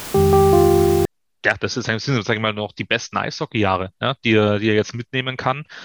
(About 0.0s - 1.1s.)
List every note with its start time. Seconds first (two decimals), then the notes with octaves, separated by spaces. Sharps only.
0.14 F2 D#3 G#3 G4
0.33 G4
0.53 F4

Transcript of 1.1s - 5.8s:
ja, das ist, sind sozusagen mal noch die besten Eishockey-Jahre, ja, die er, die er jetzt mitnehmen kann.